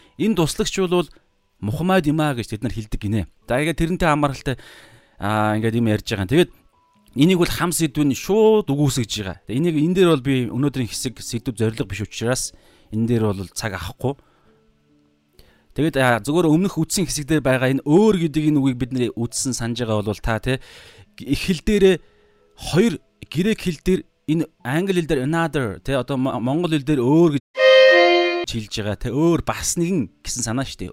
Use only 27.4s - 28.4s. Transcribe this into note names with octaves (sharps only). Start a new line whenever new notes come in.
C5 D#5
F4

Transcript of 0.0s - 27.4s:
энэ туслагч бол Мухаммад юм аа гэж тэд нар хэлдэг гинэ. За ингээд тэрнтэй хамааралтай аа ингээд юм ярьж байгаа. Тэгээд энийг бол хам сэдвэн шууд үгүйсгэж байгаа. Энийг энэ дээр бол би өнөөдрийн хэсэг сэдв зориг биш учраас энэ дээр бол цаг авахгүй. Тэгээд зөвхөн өмнөх үдсэн хэсэг дээр байгаа энэ өөр гэдэг энэ үгийг бид нэр үдсэн санаж байгаа бол та тий их хэл дээрээ хоёр грек хэл дээр энэ англи хэл дээр another те одоо монгол хэл дээр өөр